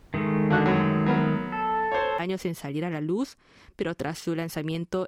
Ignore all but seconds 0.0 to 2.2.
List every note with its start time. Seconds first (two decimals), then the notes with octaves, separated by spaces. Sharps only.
0.14 D#3 G#3 A3
0.50 D3 F#4 F#6
0.66 F#2 F#3
1.06 F#3 B3 A#4
1.52 A4
1.92 C5 C#5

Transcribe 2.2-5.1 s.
años en salir a la luz, pero tras su lanzamiento